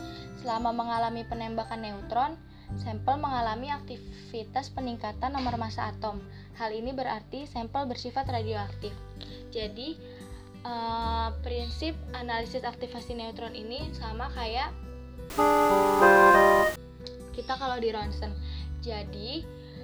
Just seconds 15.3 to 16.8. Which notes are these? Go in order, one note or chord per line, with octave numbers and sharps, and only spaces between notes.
D4 G#4
G3
F4 C5
G3 D#5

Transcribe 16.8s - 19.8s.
kita kalau di ronsen. Jadi,